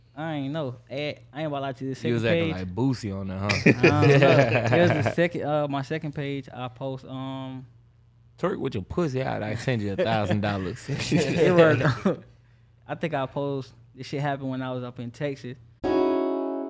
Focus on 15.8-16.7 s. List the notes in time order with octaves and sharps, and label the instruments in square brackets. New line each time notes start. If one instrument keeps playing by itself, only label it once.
[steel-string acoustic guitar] C#4 D#4 E4 F#4 G#4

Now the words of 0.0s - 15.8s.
I ain't know. I ain't about to lie to you. The You was acting page. like Boosie on there, huh? I don't. Here's the second. Uh, my second page. I post. Um, Twerk with your pussy out, I send you a thousand dollars. it was. I think I post. This shit happened when I was up in Texas.